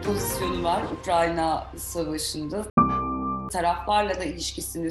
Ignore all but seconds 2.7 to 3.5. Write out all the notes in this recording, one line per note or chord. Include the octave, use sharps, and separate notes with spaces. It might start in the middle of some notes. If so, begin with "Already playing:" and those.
C2 D6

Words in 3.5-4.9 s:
Taraflarla da ilişkisini